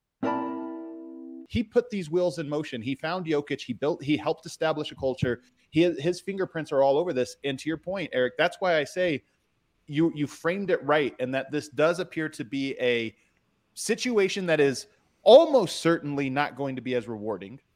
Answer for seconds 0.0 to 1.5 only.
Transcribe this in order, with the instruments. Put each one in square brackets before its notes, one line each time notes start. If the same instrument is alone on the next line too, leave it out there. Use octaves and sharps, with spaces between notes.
[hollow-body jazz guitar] C4 E4 A#4 D5 A5 B5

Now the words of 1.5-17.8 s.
He put these wheels in motion. He found Jokic. He built. He helped establish a culture. He his fingerprints are all over this. And to your point, Eric, that's why I say you you framed it right, and that this does appear to be a situation that is almost certainly not going to be as rewarding.